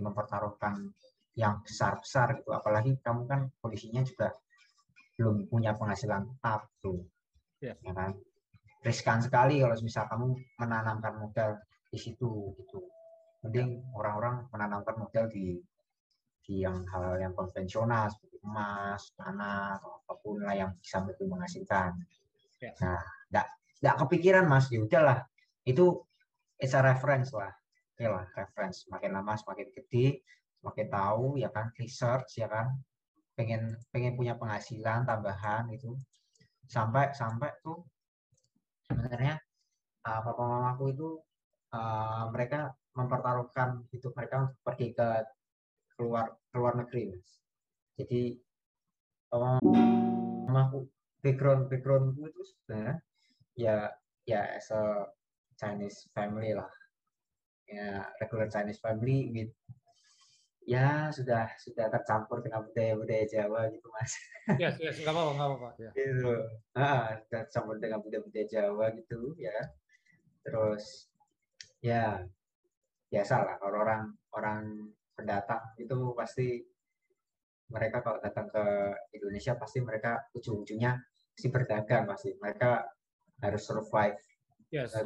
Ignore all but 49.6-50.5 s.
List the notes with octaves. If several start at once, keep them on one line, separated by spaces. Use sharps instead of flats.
A#2 F#3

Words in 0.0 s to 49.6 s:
mempertaruhkan yang besar-besar gitu. Apalagi kamu kan kondisinya juga belum punya penghasilan tetap tuh Ya. ya kan? Riskan sekali kalau misal kamu menanamkan modal di situ gitu. Mending orang-orang menanamkan modal di di yang hal yang konvensional seperti emas, tanah, atau apa pun lah yang bisa lebih menghasilkan. Ya. Nah, nggak nggak kepikiran mas, ya udahlah. Itu it's a reference lah, oke lah reference. Makin lama semakin gede, semakin tahu ya kan, research ya kan, pengen pengen punya penghasilan tambahan gitu. Sampai sampai tuh sebenarnya uh, papa mamaku itu uh, mereka mempertaruhkan hidup mereka untuk pergi ke keluar keluar negeri mas. Jadi papa